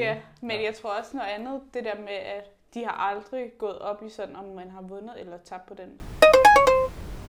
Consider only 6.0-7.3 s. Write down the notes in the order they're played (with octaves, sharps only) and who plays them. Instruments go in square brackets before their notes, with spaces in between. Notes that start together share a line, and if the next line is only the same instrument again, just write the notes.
[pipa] D#5
C5
G#5
C#5
C5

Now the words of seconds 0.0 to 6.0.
Ja, men jeg tror også noget andet, det der med, at de har aldrig gået op i sådan, om man har vundet eller tabt på den.